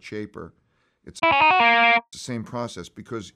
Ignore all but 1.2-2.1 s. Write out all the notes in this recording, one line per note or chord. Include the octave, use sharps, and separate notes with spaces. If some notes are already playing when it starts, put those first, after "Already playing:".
E4
C#4
D#4
F#4
A#3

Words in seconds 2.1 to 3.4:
the same process because